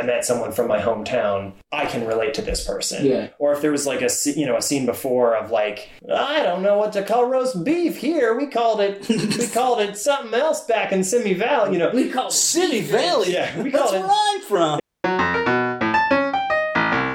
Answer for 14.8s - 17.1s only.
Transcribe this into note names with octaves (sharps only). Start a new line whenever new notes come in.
F#3
F2
A#4
B2
A2
A5
C#4
G5
D#5
A1
C2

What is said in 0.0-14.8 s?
met someone from my hometown. I can relate to this person. Yeah. Or if there was like a you know a scene before of like, I don't know what to call roast beef here. We called it we called it something else back in Simi Valley. You know, we call City Valley. yeah, we That's called where I'm from.